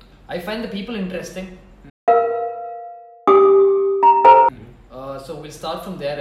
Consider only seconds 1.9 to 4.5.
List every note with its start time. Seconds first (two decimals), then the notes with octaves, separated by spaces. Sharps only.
2.08 A#4 B4 F5
3.27 G4 G#5 D6 D#6
4.03 A#5
4.24 A4 B4 C5 G#5 A#5